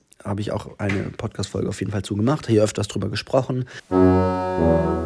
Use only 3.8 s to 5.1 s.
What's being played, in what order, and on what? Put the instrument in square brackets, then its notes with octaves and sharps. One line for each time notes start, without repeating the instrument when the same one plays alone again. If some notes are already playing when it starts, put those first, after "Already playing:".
[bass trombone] F#2 [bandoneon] F#3
[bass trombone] E2